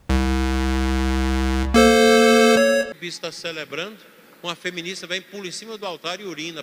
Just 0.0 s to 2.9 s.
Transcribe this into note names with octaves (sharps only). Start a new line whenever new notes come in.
C2
A#3 A4 C5
C#5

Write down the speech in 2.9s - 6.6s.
bispo está celebrando, uma feminista vem, pula em cima do altar e urina